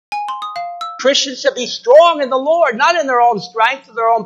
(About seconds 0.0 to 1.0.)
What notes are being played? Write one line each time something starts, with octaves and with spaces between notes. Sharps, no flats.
G#5
C6
D#6
F5
E6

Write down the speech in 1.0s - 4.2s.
Christians to be strong in the Lord, not in their own strength or their own